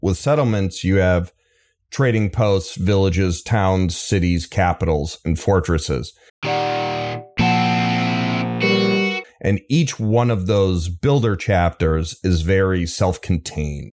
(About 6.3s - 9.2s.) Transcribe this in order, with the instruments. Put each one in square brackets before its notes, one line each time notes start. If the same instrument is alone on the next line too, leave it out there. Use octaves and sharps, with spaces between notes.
[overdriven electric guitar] A#2 D#3 [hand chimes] G4 D5 F#5
[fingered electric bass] A#2 F3 [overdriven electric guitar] C4 E4 [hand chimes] F#5 A5 C#7
[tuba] G3 [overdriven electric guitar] F#4 [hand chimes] A#4 B4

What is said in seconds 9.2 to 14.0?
And each one of those builder chapters is very self-contained.